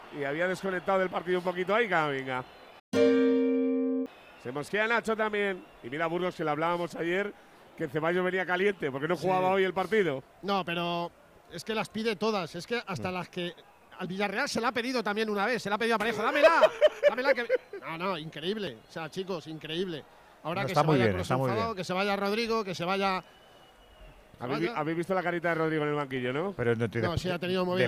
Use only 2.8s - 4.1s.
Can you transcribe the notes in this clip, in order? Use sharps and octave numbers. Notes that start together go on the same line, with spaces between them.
C4 A#4 C#5 D5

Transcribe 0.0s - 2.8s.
Y había desconectado del partido un poquito ahí, Camavinga.